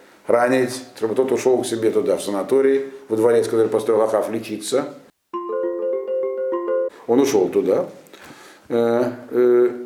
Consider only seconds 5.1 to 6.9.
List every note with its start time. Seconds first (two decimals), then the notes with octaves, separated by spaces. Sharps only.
5.33 F4 C6
5.49 A4 C5
5.63 F4
5.79 A4 C5
5.93 G4
6.08 C5
6.23 G4
6.38 C5
6.52 F4 C6
6.67 A4 C5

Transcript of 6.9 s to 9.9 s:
Он ушел туда. Э, э,